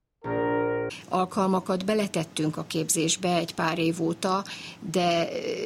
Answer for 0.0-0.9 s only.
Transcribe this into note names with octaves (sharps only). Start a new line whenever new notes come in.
A#1 A#4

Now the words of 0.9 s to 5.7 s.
alkalmakat beletettünk a képzésbe egy pár év óta, de